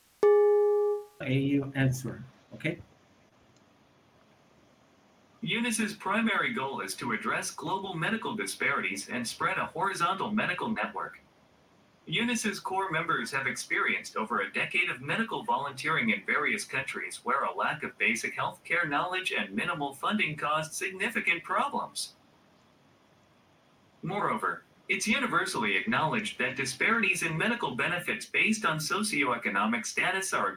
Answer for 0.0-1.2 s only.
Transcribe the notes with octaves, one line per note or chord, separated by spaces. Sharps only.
G#4